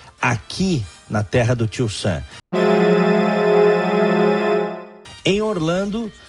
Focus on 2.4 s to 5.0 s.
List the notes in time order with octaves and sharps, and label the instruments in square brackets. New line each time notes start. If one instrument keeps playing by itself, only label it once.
[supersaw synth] F3 F#3 G#3 E5 A6 D#7